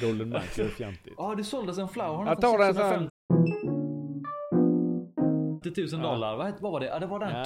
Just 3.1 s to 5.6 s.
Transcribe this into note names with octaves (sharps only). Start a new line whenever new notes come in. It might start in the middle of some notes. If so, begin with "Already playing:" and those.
B2 E3 F3 G#3
G#4 E7
A#2 D3 C#4
D5
A#2 F3 G3 B3 D4
D#3 A#3 C4 D#4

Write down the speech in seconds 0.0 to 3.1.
Golden är fjantigt. Ja, det såldes en flower Jag tar för en sån.